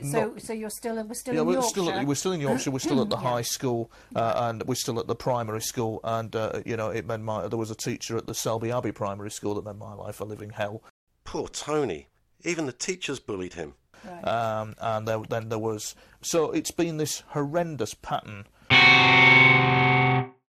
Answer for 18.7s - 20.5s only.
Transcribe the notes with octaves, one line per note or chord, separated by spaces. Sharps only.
C3 F#4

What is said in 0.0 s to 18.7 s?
Not- So, so you're still we're still yeah, in we're Yorkshire. still at, we're still in Yorkshire. We're still at the Yeah. high school, uh, and we're still at the primary school. And uh, you know, it meant my there was a teacher at the Selby Abbey Primary School that made my life a living hell. Poor Tony. Even the teachers bullied him. Right. Um, and there, then there was so it's been this horrendous pattern.